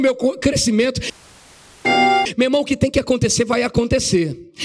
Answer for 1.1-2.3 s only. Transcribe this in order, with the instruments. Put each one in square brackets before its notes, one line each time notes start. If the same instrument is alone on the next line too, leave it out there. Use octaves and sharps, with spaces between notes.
[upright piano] B2 C7 [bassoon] G4 [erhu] F5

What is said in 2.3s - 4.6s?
Meu irmão, o que tem que acontecer, vai acontecer.